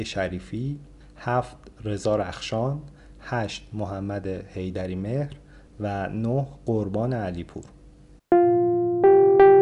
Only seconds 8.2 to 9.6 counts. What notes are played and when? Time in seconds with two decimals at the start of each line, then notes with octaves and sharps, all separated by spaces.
8.32 F4
9.04 G4
9.40 G4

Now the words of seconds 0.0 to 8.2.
شریفی هفت رضا رخشان هشت محمد حیدری مهر و نه قربان علیپور.